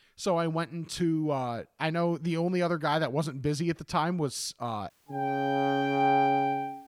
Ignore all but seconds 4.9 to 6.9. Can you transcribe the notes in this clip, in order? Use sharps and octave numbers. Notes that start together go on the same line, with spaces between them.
C#3 G5